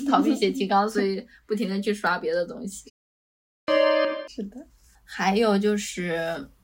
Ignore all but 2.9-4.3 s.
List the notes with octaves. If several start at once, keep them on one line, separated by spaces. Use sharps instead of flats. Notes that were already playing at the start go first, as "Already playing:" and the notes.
D#4 C#5 D5 C6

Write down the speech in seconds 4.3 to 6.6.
是的。还有就是，